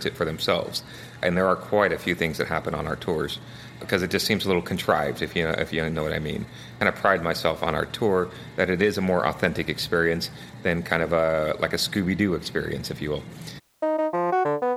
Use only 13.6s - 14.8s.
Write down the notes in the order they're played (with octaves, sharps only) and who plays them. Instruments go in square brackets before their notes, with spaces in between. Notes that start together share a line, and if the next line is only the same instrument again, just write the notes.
[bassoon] D#4
D#4
F3
F#4
D3
B3